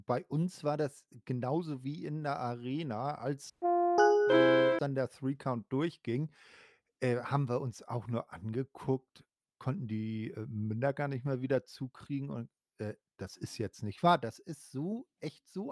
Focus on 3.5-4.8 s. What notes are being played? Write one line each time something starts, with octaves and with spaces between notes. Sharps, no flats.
F4
G#4 F#6
C3 E4 C5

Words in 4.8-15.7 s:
dann der Three Count durchging, äh, haben wir uns auch nur angeguckt, konnten die, äh, Münder gar nicht mehr wieder zukriegen und, äh, das ist jetzt nicht wahr. Das ist so echt so